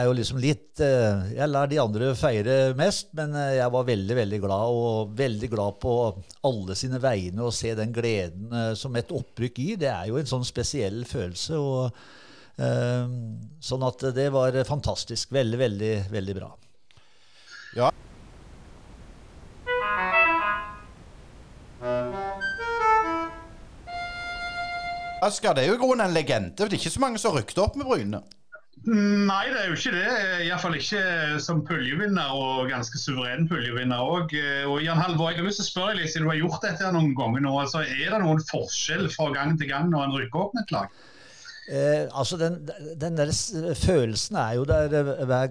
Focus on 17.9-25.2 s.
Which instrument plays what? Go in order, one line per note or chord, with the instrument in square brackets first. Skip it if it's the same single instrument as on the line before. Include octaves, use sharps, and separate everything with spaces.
[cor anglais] B4
G#3
F#3
E5
E4
G#3
[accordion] B2
G3
G6
A#4
A4
E4
[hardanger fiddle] F5